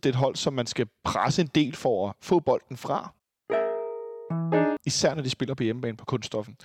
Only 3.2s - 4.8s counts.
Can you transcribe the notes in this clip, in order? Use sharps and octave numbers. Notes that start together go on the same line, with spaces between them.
G#4 A#4 E5
E3
D4 D#4 G#4